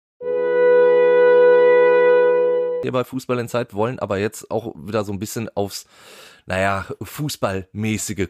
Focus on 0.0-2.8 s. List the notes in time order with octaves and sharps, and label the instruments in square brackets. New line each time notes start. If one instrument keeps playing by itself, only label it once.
[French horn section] F2 G#4 B4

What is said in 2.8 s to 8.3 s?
hier bei Fußball in Zeit, wollen aber jetzt auch wieder so ein bisschen aufs naja, Fußballmäßige